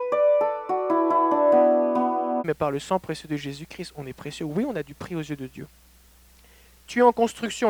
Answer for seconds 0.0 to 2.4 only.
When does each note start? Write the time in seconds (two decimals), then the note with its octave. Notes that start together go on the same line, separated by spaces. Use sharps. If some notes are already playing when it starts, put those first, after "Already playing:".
Already playing: B4
0.12 D5
0.41 A4
0.69 F#4
0.90 E4
1.10 E4
1.31 D4
1.52 B3
1.95 B3